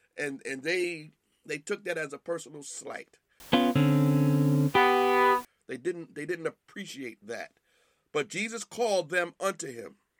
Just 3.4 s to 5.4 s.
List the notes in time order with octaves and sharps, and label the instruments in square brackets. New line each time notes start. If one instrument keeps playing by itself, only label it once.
[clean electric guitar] B3 C#4 F4
D3 C4 C#4
[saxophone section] B3 [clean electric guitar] G4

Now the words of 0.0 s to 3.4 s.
And and they they took that as a personal slight.